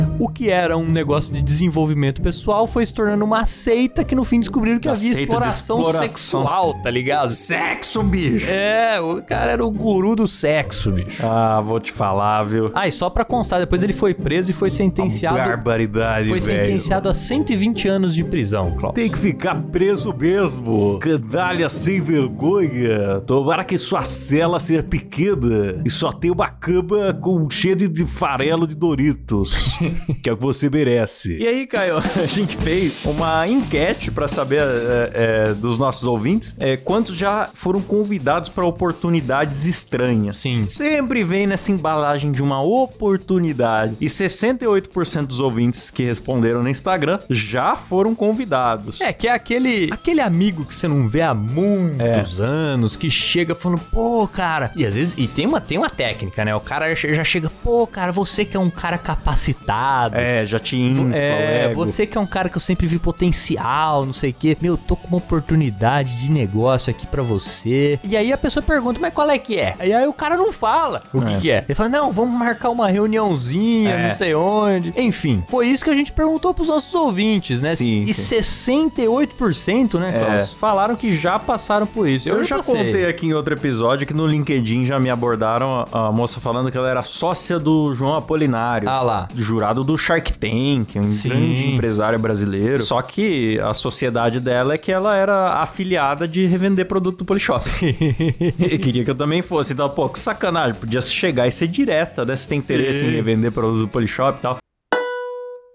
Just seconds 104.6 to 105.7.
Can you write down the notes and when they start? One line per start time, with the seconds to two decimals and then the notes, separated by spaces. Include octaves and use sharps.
104.92 B4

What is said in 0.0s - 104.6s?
o que era um negócio de desenvolvimento pessoal foi se tornando uma seita que no fim descobriram que Uma havia seita de exploração, exploração sexual, tá ligado? Sexo, bicho! É, o cara era o guru do sexo, bicho. Ah, vou te falar, viu? Ah, e só pra constar, depois ele foi preso e foi sentenciado. Barbaridade, Foi velho. sentenciado a 120 anos de prisão, Klaus. Tem que ficar preso mesmo. Canalha sem vergonha. Tomara que sua cela seja pequena e só tenha uma cama com cheia de, de farelo de Doritos. que é o que você merece. E aí, Caio, a gente fez uma enquete pra saber é, é, dos nossos ouvintes é, quantos já foram convidados para oportunidades estranhas. Sim. Sempre vem nessa embalagem de uma oportunidade. E 68% dos ouvintes que responderam no Instagram já foram convidados. É, que é aquele, aquele amigo que você não vê há muitos anos, que chega falando, pô, cara. E às vezes, e tem uma, tem uma técnica, né? O cara já chega, pô, cara, você que é um cara capacitado. É, já te infla, É, ego. você que é um cara que eu sempre vi potencial, não sei o quê. Meu, tô com uma oportunidade de negócio aqui pra você. E aí a pessoa pergunta, mas qual é que é? E aí o cara não fala o que É. que é. Ele fala, não, vamos marcar uma reuniãozinha, É. não sei onde. Enfim, foi isso que a gente perguntou pros nossos ouvintes, né? Sim, e sim. 68%, né, É. Klaus, falaram que já passaram por isso. Eu, já passei. contei aqui em outro episódio que no LinkedIn já me abordaram a, a moça falando que ela era sócia do João Apolinário. Ah lá. Jurado do Shark Tank, um Sim. grande empresário brasileiro. Só que a sociedade dela é que ela era afiliada de revender produto do Polishop. queria que eu também fosse. Então, pô, que sacanagem. Podia chegar e ser direta, né? Se tem interesse em revender produto do Polishop e tal.